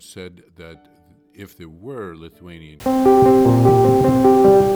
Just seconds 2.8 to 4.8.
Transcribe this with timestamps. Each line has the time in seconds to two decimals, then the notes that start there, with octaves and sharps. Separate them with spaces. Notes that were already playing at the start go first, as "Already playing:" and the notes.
2.86 C4
3.05 G4
3.26 C4
3.45 A#2
3.65 G4
3.84 C4
4.04 C4
4.24 G4
4.44 G3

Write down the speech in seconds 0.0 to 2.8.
said that if there were Lithuanian